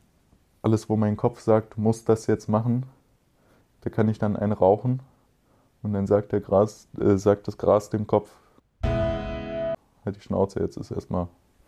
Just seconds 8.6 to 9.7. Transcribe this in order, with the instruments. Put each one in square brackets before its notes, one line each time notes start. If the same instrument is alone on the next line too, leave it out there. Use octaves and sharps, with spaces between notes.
[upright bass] C#3 [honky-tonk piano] G#3 B3 E4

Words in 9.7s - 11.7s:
halt die Schnauze, jetzt ist erstmal